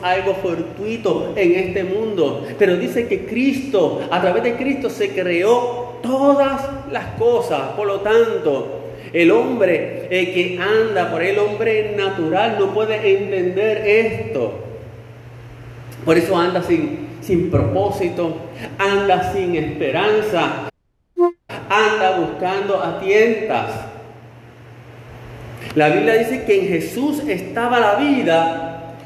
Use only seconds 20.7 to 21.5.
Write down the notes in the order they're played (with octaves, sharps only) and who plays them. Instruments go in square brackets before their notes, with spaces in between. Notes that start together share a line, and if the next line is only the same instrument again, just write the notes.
[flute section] F4